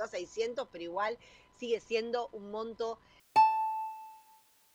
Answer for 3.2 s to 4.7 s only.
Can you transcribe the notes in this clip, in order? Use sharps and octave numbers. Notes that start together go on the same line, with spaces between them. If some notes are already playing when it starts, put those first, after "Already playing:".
A5